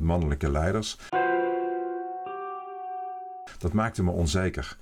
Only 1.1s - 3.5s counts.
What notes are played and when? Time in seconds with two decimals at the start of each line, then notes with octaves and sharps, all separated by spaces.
1.12 F4 F#4 B4 C5
2.26 G4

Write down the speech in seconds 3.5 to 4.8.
Dat maakte me onzeker.